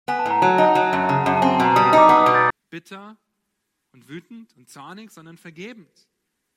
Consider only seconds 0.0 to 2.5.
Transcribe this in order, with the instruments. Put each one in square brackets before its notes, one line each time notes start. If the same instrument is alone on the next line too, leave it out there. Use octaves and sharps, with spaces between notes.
[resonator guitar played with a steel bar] B3 [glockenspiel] G#5
[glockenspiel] A5
[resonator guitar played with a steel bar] A2
[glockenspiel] A#5
[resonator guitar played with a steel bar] F#3 [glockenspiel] A5
[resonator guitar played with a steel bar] D#4 [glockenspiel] A5
[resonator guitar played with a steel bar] F#3 [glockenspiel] A5
[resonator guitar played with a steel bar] F#2
[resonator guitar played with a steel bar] C#3 [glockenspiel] A5
[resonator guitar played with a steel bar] F#2
[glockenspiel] A5
[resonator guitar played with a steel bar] C4 [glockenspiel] G#5
[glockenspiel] A5
[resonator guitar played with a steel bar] B2
[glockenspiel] A#5
[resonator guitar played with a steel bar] G3 [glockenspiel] D#6
[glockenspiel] D#6
[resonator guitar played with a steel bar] D#4
[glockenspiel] D6
[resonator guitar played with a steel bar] B3 [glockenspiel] D#6
[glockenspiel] E6
[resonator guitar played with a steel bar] B2
[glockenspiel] G6 A6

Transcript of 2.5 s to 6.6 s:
bitter und wütend und zornig, sondern vergebend.